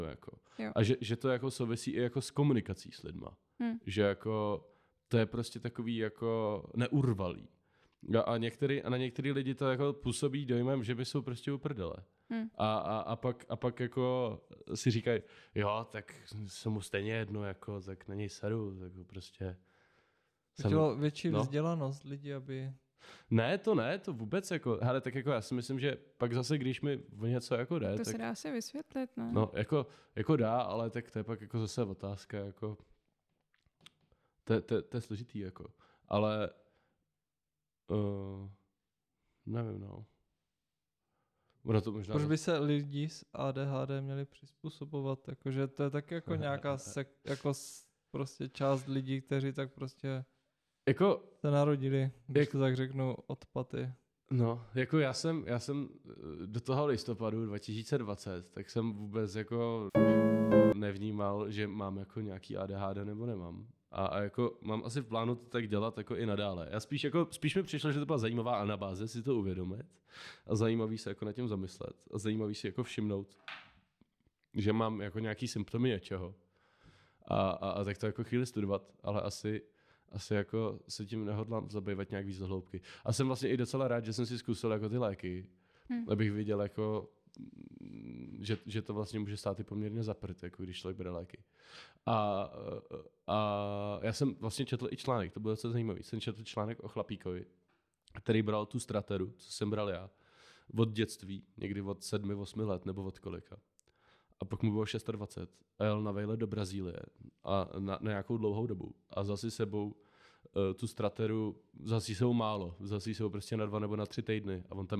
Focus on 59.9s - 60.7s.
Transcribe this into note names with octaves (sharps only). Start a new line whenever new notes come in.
A2 E3 G#3 C#5
A2 E3 G#3 C5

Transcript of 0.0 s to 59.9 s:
Jako. Jo. A že, že to jako souvisí i jako s komunikací s lidma. Hm. Že jako to je prostě takový jako neurvalý. A, a, některý, a na některý lidi to jako působí dojmem, že by jsou prostě uprdele. Hm. A, a, a, pak, a pak jako si říkají, jo, tak se mu stejně jedno, jako, tak na něj seru, tak prostě... jsem- Chtělo větší no. vzdělanost lidí, aby... Ne, to ne, to vůbec jako, hele, tak jako já si myslím, že pak zase, když mi o něco jako jde, To tak, se dá si vysvětlit, ne? no, jako, jako dá, ale tak to je pak jako zase otázka, jako, to, to, to je složitý, jako, ale, uh, nevím, no. Ono to možná... Proč by se lidi s ADHD měli přizpůsobovat? Jakože to je tak jako nějaká sek, jako prostě část lidí, kteří tak prostě Jako, se narodili, když Jak- to tak řeknu, od paty. No, jako já jsem, já jsem eh, do toho listopadu 2020, tak jsem vůbec jako